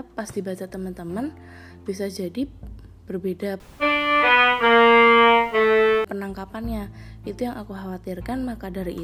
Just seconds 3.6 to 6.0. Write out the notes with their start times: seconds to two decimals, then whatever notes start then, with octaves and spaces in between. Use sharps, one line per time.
3.81 D4
4.22 B3
4.61 A#3
5.53 A3